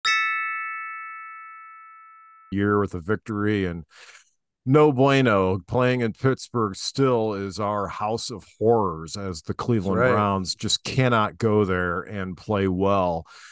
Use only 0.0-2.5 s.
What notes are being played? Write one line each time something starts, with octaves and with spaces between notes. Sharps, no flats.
E6 A6 B6 C#7 E7